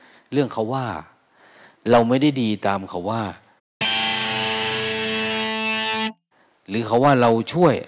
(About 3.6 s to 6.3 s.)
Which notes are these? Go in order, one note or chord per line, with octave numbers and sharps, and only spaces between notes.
A3 G5